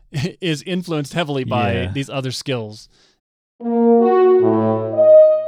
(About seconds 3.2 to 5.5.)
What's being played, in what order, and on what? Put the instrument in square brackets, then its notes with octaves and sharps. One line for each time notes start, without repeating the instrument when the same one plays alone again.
[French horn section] A#3
F#4
A2
D#5